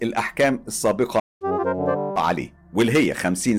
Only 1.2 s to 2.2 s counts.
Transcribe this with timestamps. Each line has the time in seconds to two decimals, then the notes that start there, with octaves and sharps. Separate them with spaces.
1.43 F#2 G4
1.50 G#4
1.57 F#2 F4 G4
1.65 A#4 C5
1.77 D3
1.87 C5 D5
1.93 G3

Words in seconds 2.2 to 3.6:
عليه واللي هي خمسين